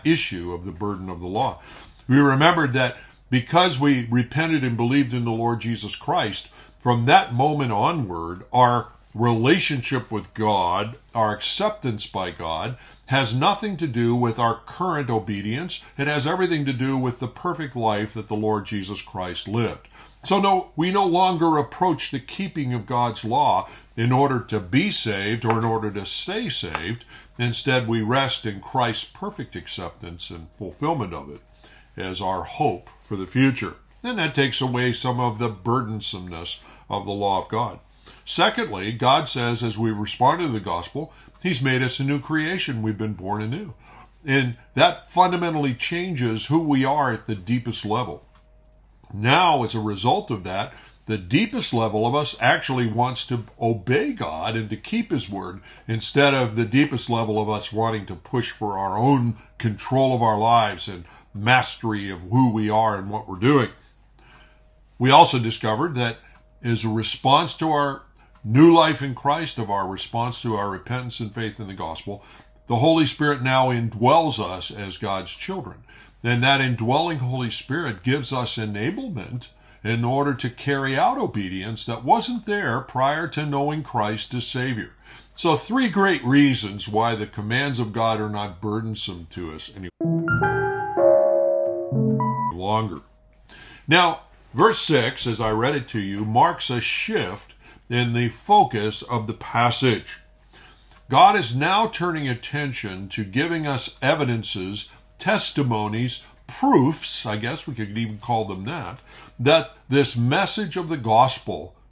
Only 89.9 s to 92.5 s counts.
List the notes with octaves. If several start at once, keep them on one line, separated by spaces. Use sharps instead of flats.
E3 E4
D2 A#2 F6
G4 G#5 G6
F4 C#5 D#5
C3 A3
B5